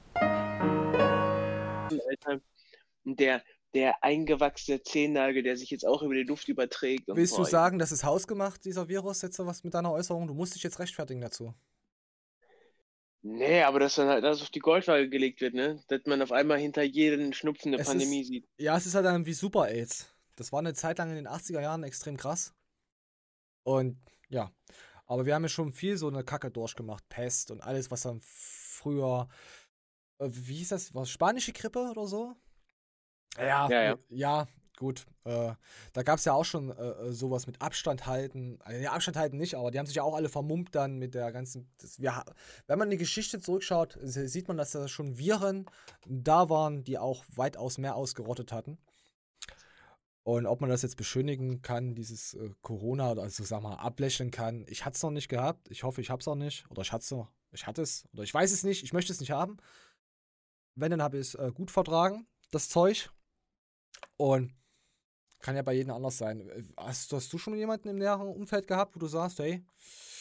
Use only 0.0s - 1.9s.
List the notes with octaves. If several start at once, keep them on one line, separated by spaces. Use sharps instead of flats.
F5
G#2 D#5
D#3 F#3
B4
G#2 C#5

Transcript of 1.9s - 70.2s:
Alter. Und Der, der eingewachsene Zehennagel, der sich jetzt auch über die Luft überträgt. Willst du sagen, das ist hausgemacht, dieser Virus, jetzt was mit deiner Äußerung? Du musst dich jetzt rechtfertigen dazu. Nee, aber dass dann halt alles auf die Goldwaage gelegt wird, ne? Dass man auf einmal hinter jedem Schnupfen eine Es Pandemie ist, sieht. Ja, es ist halt dann wie Super AIDS. Das war eine Zeit lang in den 80er Jahren extrem krass. Und ja, aber wir haben ja schon viel so eine Kacke durchgemacht. Pest und alles, was dann früher, äh, wie hieß das, war spanische Grippe oder so? Ja, Ja, ja. ja, gut. Äh, da gab es ja auch schon äh, äh, sowas mit Abstand halten. Also, ja, Abstand halten nicht, aber die haben sich ja auch alle vermummt dann mit der ganzen. Das, wir, wenn man in die Geschichte zurückschaut, sieht man, dass da schon Viren da waren, die auch weitaus mehr ausgerottet hatten. Und ob man das jetzt beschönigen kann, dieses äh, Corona, oder also sag mal, ablächeln kann, ich hatte es noch nicht gehabt. Ich hoffe, ich habe es auch nicht. Oder ich hatte es noch. Ich hatte es. Oder ich weiß es nicht. Ich möchte es nicht haben. Wenn, dann habe ich es äh, gut vertragen, das Zeug. Und kann ja bei jedem anders sein. Äh, Hast, hast du schon jemanden im näheren Umfeld gehabt, wo du sagst, hey,